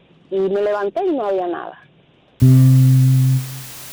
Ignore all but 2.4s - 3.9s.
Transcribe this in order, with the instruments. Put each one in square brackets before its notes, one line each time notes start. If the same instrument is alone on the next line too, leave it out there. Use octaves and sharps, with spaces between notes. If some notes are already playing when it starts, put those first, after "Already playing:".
[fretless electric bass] C3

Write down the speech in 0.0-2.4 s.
y me levanté y no había nada.